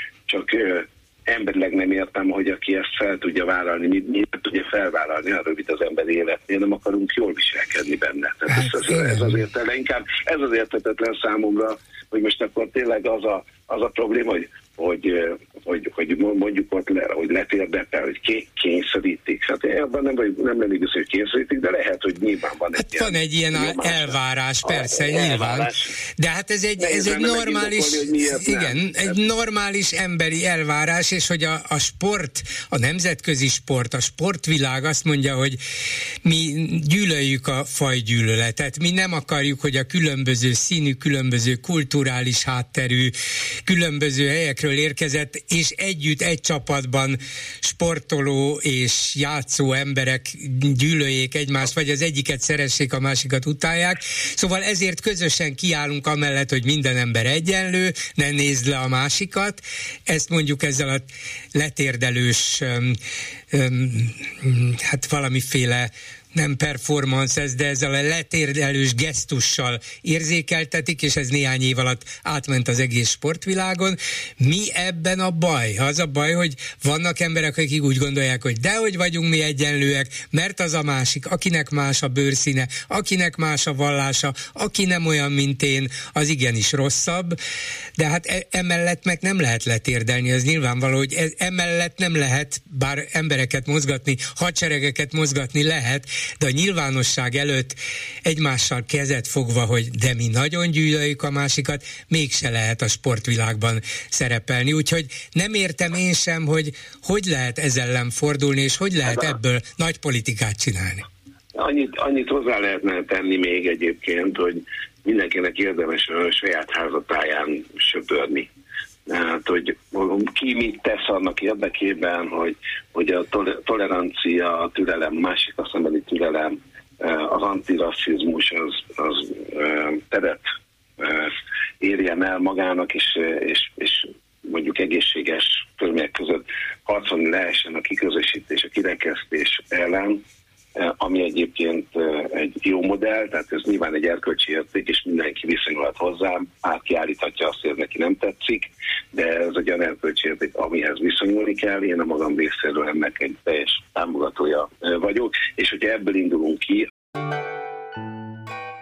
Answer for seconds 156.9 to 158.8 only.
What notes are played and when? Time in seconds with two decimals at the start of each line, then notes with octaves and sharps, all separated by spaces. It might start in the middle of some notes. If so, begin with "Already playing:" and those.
157.15 D3 F#4 G4 D5 F5 G5
157.31 A4 B4 F#5 G5
157.92 A2 A5 F#6
158.47 D#4 B4 G5 C#6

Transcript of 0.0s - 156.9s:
csak emberileg nem értem, hogy aki ezt fel tudja vállalni, mi, mi tudja felvállalni a rövid az ember életnél, nem akarunk jól viselkedni benne. Tehát ez, ez, ez azért inkább, ez az értetetlen számomra, hogy most akkor tényleg az a, az a probléma, hogy hogy, hogy, hogy mondjuk ott le, hogy letérdetel, hogy kényszerítik. Hát ebben nem, vagy, nem lennék biztos, hogy kényszerítik, de lehet, hogy nyilván van egy hát ilyen... Van egy ilyen nyomás. elvárás, persze, a, nyilván. Elvárás. De hát ez egy, ez egy normális, igen, nem. egy normális emberi elvárás, és hogy a, a sport, a nemzetközi sport, a sportvilág azt mondja, hogy mi gyűlöljük a fajgyűlöletet, mi nem akarjuk, hogy a különböző színű, különböző kulturális hátterű, különböző helyekről helyekről érkezett, és együtt egy csapatban sportoló és játszó emberek gyűlöljék egymást, vagy az egyiket szeressék, a másikat utálják. Szóval ezért közösen kiállunk amellett, hogy minden ember egyenlő, ne nézd le a másikat. Ezt mondjuk ezzel a letérdelős, hát valamiféle nem performance ez, de ezzel a letérdelős gesztussal érzékeltetik, és ez néhány év alatt átment az egész sportvilágon. Mi ebben a baj? Az a baj, hogy vannak emberek, akik úgy gondolják, hogy dehogy vagyunk mi egyenlőek, mert az a másik, akinek más a bőrszíne, akinek más a vallása, aki nem olyan, mint én, az igenis rosszabb, de hát e- emellett meg nem lehet letérdelni, ez nyilvánvaló, hogy e- emellett nem lehet, bár embereket mozgatni, hadseregeket mozgatni lehet, de a nyilvánosság előtt egymással kezet fogva, hogy de mi nagyon gyűlöljük a másikat, mégse lehet a sportvilágban szerepelni. Úgyhogy nem értem én sem, hogy hogy lehet ezzel ellen fordulni, és hogy lehet hát ebből nagy politikát csinálni. Annyit, annyit hozzá lehetne tenni még egyébként, hogy mindenkinek érdemes a saját házatáján söpörni. Tehát, hogy ki mit tesz annak érdekében, hogy, hogy a tolerancia, a türelem, másik a szembeni türelem, eh, az antirasszizmus az, az eh, teret eh, érjen el magának, és, és, és mondjuk egészséges körülmények között harcolni lehessen a kiközösítés, a kirekesztés ellen, ami egyébként eh, egy jó modell, tehát ez nyilván egy erkölcsi érték, és mindenki viszonyulhat hozzám, átkiállíthatja azt, hogy neki nem tetszik, de ez egy olyan erkölcsi érték, amihez viszonyulni kell. Én a magam részéről ennek egy teljes támogatója eh, vagyok, és hogyha ebből indulunk ki,